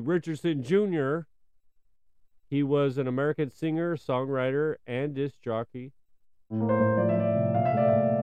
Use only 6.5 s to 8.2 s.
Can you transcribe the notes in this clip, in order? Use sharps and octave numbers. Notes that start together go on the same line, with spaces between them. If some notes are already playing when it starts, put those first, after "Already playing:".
Already playing: A2
A#3
C5
A2
F3 D5
E5
F3 D5
C3
A#2 F5
E5
A3 D5
E5
A#2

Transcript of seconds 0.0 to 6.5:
Richardson Jr. He was an American singer, songwriter, and disc jockey.